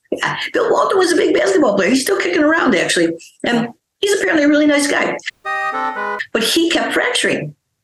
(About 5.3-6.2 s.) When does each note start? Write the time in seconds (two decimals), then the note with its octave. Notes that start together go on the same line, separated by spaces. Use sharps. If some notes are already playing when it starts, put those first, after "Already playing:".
5.45 G4 D#5 D#6
5.73 C4 D4 A4
5.96 G#3 B4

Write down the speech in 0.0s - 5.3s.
Yeah, Bill Walton was a big basketball player. He's still kicking around, actually. And he's apparently a really nice guy.